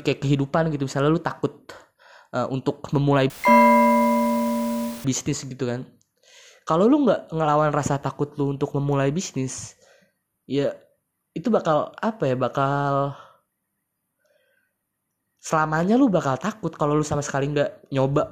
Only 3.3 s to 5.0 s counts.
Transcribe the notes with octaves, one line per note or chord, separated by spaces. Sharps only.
A#3 D5 B5 C7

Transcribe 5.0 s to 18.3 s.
bisnis gitu kan. Kalau lu nggak ngelawan rasa takut lu untuk memulai bisnis ya itu bakal apa ya bakal selamanya lu bakal takut kalau lu sama sekali nggak nyoba